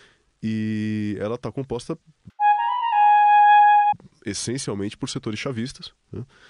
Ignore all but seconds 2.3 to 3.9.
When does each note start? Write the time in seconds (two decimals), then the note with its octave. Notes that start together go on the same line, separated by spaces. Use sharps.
2.40 G#5
2.58 A#5
2.68 B5
2.81 A#5
2.92 G#5